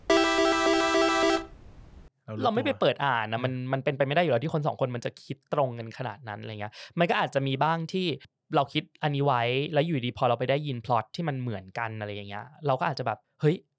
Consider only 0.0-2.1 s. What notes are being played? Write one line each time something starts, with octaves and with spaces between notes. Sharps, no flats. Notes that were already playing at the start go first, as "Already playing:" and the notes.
E4 G4 E5